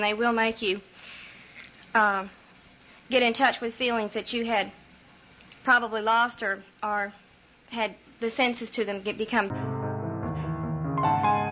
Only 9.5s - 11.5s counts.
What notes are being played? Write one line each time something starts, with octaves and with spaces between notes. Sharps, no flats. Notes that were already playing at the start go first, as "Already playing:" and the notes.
Already playing: G#2 C3
A3
G#2
E3
D#2
E3
D#2
C#3
C6
G#2 F#5 A5
G#3 G#5 C6